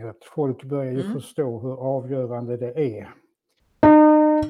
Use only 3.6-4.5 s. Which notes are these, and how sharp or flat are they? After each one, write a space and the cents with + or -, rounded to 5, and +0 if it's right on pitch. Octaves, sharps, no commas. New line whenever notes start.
D#4 -35